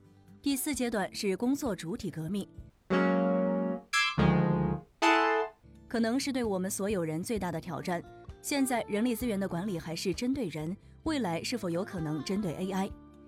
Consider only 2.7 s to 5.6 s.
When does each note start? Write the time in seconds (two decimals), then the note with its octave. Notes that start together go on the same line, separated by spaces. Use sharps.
2.90 F#3 G#3 A#3 C#4
3.93 C6 D6 E6 G#6 C7 D7
4.17 D2 D#3 F3 G#3
5.02 E4 G#4 A4 F#5 A5 C6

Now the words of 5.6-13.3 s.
可能是对我们所有人最大的挑战。现在人力资源的管理还是针对人，未来是否有可能针对 AI？